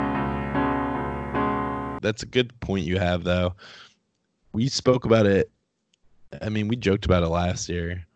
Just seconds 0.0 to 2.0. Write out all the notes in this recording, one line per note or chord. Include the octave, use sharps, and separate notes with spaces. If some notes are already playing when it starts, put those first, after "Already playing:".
Already playing: C#2 B2 G#3 C#4
C#2
B2 G#3 C#4
C#2
B2 G#3 C#4